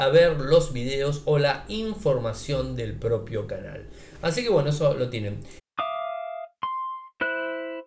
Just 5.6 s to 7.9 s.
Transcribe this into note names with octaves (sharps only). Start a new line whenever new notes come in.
E5 F5 D6 D#6
C6
E4 C5 F#6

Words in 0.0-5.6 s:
a ver los videos o la información del propio canal. Así que bueno, eso lo tienen.